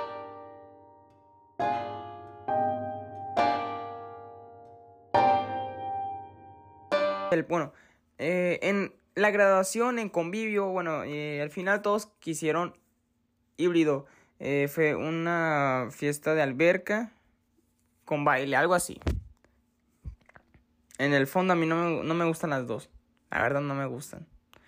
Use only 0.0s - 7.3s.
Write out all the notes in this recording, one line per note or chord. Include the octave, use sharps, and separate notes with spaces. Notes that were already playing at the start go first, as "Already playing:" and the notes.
Already playing: D4 G4 A#4 D5 A#5
D4 F4 G#4 F5 G#5
D#5 G5
A#3 D4 G4 D5 F5 G#5
C4 G4 A#4 D5 G5 A#5
G3 D4 G4 D5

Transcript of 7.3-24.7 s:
El, bueno, eh, en la graduación, en convivio, bueno, eh, al final todos quisieron híbrido. Eh, fue una fiesta de alberca con baile, algo así. En el fondo a mí no me, no me gustan las dos. La verdad no me gustan.